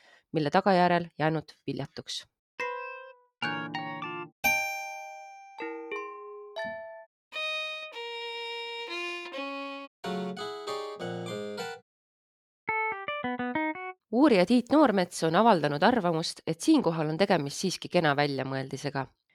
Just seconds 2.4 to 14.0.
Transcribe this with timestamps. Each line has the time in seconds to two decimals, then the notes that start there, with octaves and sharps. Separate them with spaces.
2.60 B4 C5 A#6 C7
3.42 A#2 D3 E3 A#4 C#5 G#5 F#6 G6
3.75 C#5 G5 A#5
4.02 F4 A5 D6
4.44 D#5 G5 A5
5.59 E4 A#4 A5
5.92 G#4 C6
6.56 E5 A5 A6
7.33 D#5
7.93 A#4
8.88 F4
9.33 C#4
10.04 C#3 F#3 A3 F4 F#5 A#5
10.37 E4 G#4 F#5
10.67 D#4 G4 G#4 C#5 D5 C6
11.00 F2 A#2 F#5
11.26 G#2 C6 D6
11.58 A#4 B4 F#5 G5 A5
12.69 A4
12.92 G4
13.08 D5
13.24 B3
13.39 B3
13.55 D#4
13.75 F#4